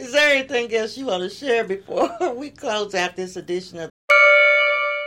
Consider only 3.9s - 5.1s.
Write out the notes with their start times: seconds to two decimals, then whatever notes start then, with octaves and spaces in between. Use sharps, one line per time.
4.10 D5 F6 C#7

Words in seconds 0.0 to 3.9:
Is there anything else you want to share before we close out this edition of